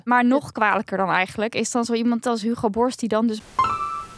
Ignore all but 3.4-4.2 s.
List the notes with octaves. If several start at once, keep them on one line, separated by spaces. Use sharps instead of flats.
C6
E6
D6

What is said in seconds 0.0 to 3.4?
Maar nog kwalijker dan eigenlijk is dan zo iemand als Hugo Borst die dan dus